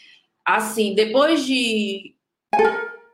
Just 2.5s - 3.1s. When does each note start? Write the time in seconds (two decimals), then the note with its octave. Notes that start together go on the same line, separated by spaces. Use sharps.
2.53 G#5
2.59 A4
2.65 A#4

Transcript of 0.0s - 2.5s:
Assim, depois de.